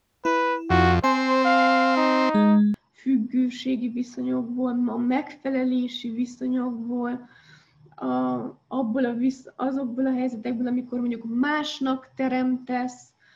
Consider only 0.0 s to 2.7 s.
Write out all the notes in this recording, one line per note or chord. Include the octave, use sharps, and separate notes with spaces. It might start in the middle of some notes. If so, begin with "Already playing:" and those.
E4 B4
F2 F#4
C4 C5 G#5
F5
D#4
G#3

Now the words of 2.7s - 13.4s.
függőségi viszonyokból, a megfelelési viszonyokból, a, abból a visz, azokból a helyzetekből, amikor mondjuk másnak teremtesz,